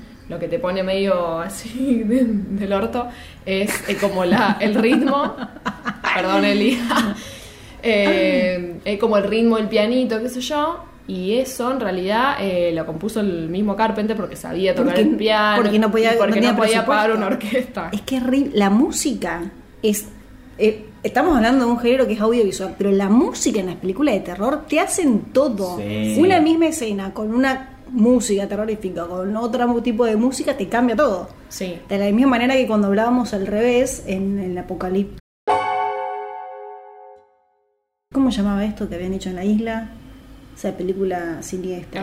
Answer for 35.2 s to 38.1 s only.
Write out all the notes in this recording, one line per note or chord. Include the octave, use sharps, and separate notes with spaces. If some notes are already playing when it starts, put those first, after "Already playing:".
G#4 C5 F#5 A5 C#6